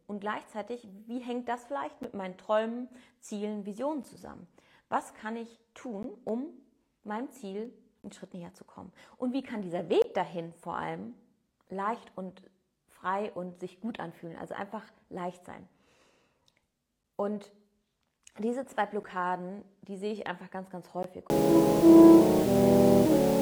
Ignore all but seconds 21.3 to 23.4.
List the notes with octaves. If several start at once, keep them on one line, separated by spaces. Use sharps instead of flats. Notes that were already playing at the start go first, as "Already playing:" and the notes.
Already playing: D#2 C#3 E3 G#3
E4
G#2 D#3 F#3 A3 E4
E2 B2 G3
D2 D3 F#3 A3 C#4 D#4